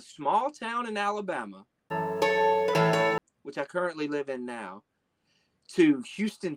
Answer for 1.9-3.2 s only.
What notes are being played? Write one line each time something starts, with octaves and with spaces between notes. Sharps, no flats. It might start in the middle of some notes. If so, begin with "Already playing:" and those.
Already playing: F#2 E3 A4 C#5
A4 C#5
B4
A2 E3 A4 C#5
A4 C#5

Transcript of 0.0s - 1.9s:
a small town in Alabama,